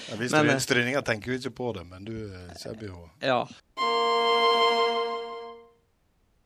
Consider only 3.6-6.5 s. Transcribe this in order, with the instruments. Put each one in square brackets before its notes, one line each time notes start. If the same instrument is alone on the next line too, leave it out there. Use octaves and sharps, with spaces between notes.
[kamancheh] A#3 C6